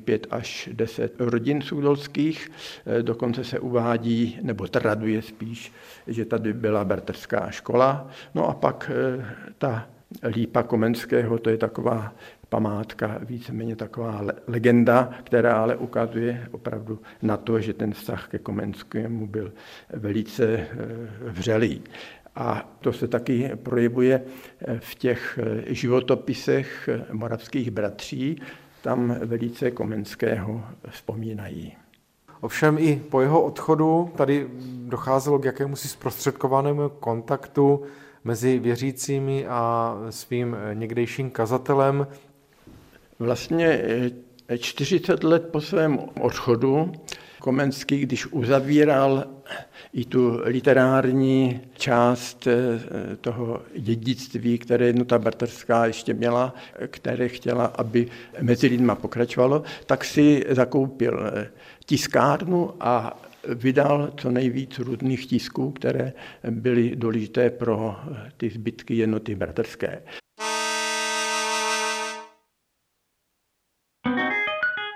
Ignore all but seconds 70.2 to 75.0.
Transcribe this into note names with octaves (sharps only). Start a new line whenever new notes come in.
A3 D#4
B3 C4
C4 D#4 F#4
G#4
D#5
F#6
G#4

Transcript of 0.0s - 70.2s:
pět až deset rodin suchdolských. Dokonce se uvádí, nebo traduje spíš, že tady byla berterská škola. No a pak eh, ta Lípa Komenského, to je taková památka, víceméně taková legenda, která ale ukazuje opravdu na to, že ten vztah ke Komenskému byl velice eh, vřelý. A to se taky projevuje eh, v těch eh, životopisech moravských bratří, tam velice Komenského vzpomínají. Ovšem i po jeho odchodu tady docházelo k jakému si zprostředkovanému kontaktu mezi věřícími a svým někdejším kazatelem. Vlastně 40 eh, let po svém odchodu Komenský, když uzavíral i tu literární část eh, toho dědictví, které jednota bratrská ještě měla, které chtěla, aby mezi lidma pokračovalo, tak si zakoupil eh, tiskárnu a vydal co nejvíc různých tisků, které byly důležité pro ty zbytky jednoty bratrské.